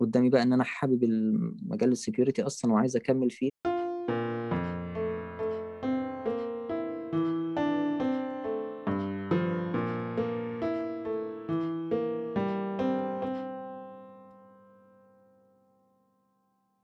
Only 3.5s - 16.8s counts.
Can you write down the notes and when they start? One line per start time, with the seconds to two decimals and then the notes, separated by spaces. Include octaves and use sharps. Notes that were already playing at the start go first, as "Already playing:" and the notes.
3.65 F4
4.08 A#2
4.51 F2
4.95 A3
5.39 A3
5.83 C4
6.26 A#3
6.69 E4
7.13 E3
7.57 D4
8.00 C4
8.44 A3
8.87 G2
9.31 F3
9.74 A#2
10.17 A#3
10.62 E4
11.05 A3
11.49 E3
11.91 A#3
12.36 G3
12.79 C4
13.22 C4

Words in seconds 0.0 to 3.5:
قدامي بقى إن أنا حابب المجال ال security أصلا وعايز أكمل فيه.